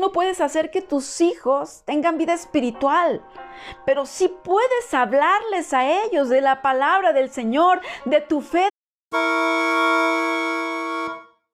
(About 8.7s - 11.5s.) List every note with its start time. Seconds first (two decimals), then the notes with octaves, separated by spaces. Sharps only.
9.13 E4 A#4 C#6